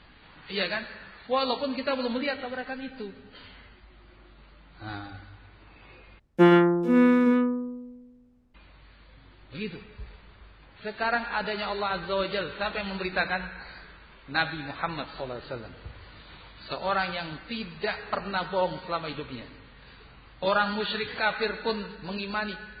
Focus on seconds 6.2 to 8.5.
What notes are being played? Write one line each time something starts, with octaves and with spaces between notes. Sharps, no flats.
F3
B3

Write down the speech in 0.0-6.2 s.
Iya kan? Walaupun kita belum melihat tabrakan itu. Nah.